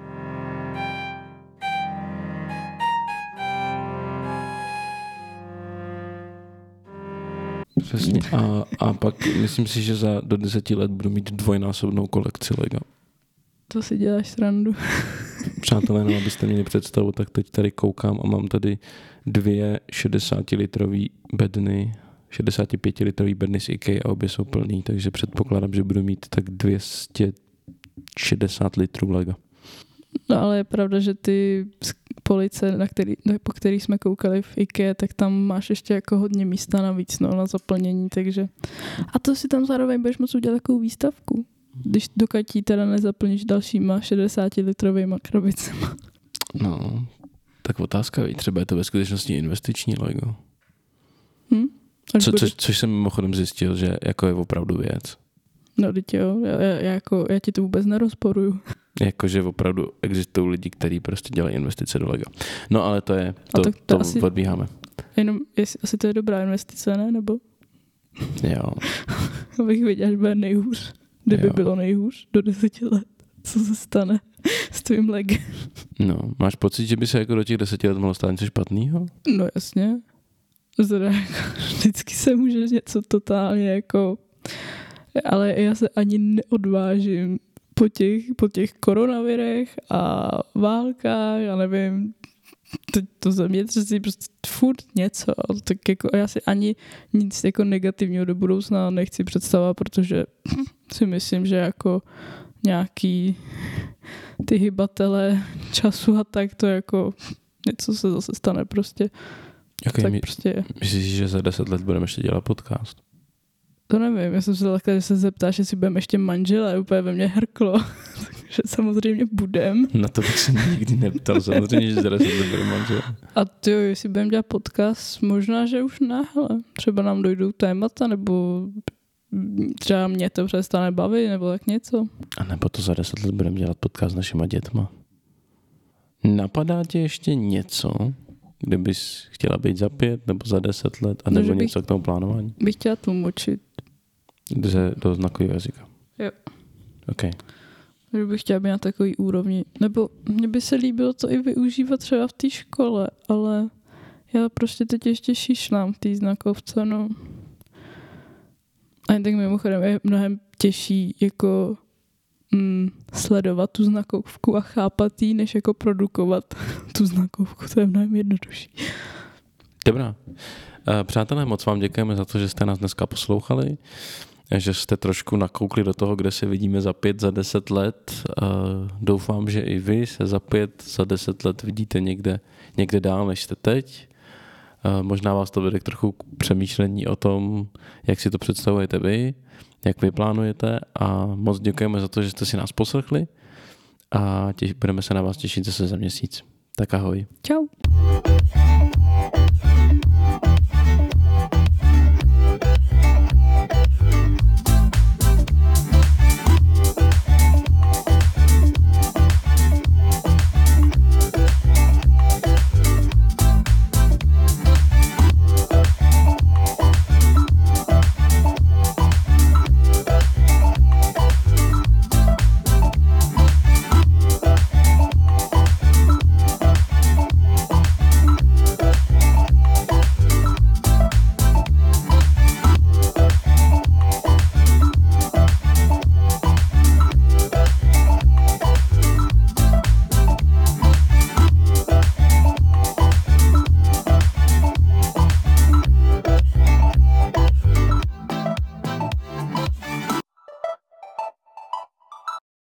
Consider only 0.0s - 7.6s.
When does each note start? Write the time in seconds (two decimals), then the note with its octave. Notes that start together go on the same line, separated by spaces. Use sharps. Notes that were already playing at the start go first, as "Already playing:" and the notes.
Already playing: F2 C3 D#3 G3
0.74 G5
1.61 F2 D#3 G3 G5
2.49 G#5
2.79 A#5
3.08 G#5
3.37 F2 C3 G3 G5
4.25 G#5
5.12 G2
5.18 F3
6.89 F2 D#3 G3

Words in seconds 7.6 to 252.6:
Přesně. A, a pak myslím si, že za do deseti let budu mít dvojnásobnou kolekci Lega. To si děláš srandu. Přátelé, no, abyste měli představu, tak teď tady koukám a mám tady dvě 60-litrové bedny, 65-litrové bedny z IKEA a obě jsou plný, takže předpokládám, že budu mít tak 260 litrů Lega. No ale je pravda, že ty police, na který, na, po který jsme koukali v IKEA, tak tam máš ještě jako hodně místa navíc no, na zaplnění, takže... A to si tam zároveň budeš moct udělat takovou výstavku. Když dokud ji teda nezaplníš dalšíma 60 litrovými krabicema. No, tak otázka, víš, třeba je to ve skutečnosti investiční Lego. Hm? Co, bude- což, jsem mimochodem zjistil, že jako je opravdu věc. No, teď jo, já, já, já, jako, já ti to vůbec nerozporuju. Jakože opravdu existují lidi, kteří prostě dělají investice do Lega. No ale to je, to, to, to to asi- odbíháme. Jenom, jestli, asi to je dobrá investice, ne? Nebo Jo. abych viděl, že bude nejhůř. Kdyby Jo. bylo nejhůř do deseti let. Co se stane s tvým legem? No, máš pocit, že by se jako do těch deseti let mohlo stát něco špatného? No jasně. Zda jako, vždycky se může něco totálně jako... Ale já se ani neodvážím po těch, po těch koronavirech a válkách, já nevím, to, to zemětřesí prostě furt něco, tak jako já si ani nic jako negativního do budoucna nechci představovat, protože si myslím, že jako nějaký ty hybatele času a tak to jako něco se zase stane prostě. Okay, tak my, prostě je. Myslíš, že za deset let budeme ještě dělat podcast? To nevím, já jsem se takhle, že se zeptáš, jestli budeme ještě manželé, úplně ve mně hrklo. Takže samozřejmě budem. Na to bych se nikdy neptal, samozřejmě, že za deset let budeme manželé. A ty jo, jestli budeme dělat podcast, možná, že už ne, hele. Třeba nám dojdou témata, nebo třeba mě to přestane bavit, nebo tak něco. A nebo to za deset let budeme dělat podcast s našima dětma. Napadá tě ještě něco, kdybys chtěla být za pět nebo za deset let, a No, nebo bych- něco k tomu plánování? Bych chtěla tlumočit. Ze, do znakového jazyka. Jo. OK. Že bych chtěla být na takový úrovni. Nebo mně by se líbilo to i využívat třeba v té škole, ale já prostě teď ještě šišlám v té znakovce, no. A tak mimochodem je mnohem těžší jako mm, sledovat tu znakovku a chápat ji, než jako produkovat tu znakovku. To je mnohem jednodušší. Dobrá. Eh, Přátelé, moc vám děkujeme za to, že jste nás dneska poslouchali, že jste trošku nakoukli do toho, kde se vidíme za pět, za deset let. Eh, Doufám, že i vy se za pět, za deset let vidíte někde, někde dál, než jste teď. Eh, Možná vás to vede k trochu k přemýšlení o tom, jak si to představujete vy, jak vy plánujete a moc děkujeme za to, že jste si nás poslechli a těž, budeme se na vás těšit zase za měsíc. Tak ahoj. Čau.